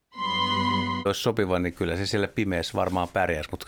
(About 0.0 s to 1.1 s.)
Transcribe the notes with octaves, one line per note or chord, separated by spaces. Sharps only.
G2 F#3 B3 B5 C6